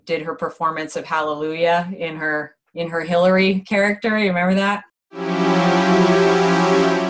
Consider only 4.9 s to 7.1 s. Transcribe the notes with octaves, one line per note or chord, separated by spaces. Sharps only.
F3 F#3 C#4 E4 G4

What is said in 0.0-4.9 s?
did her performance of hallelujah in her in her hillary character. You remember that?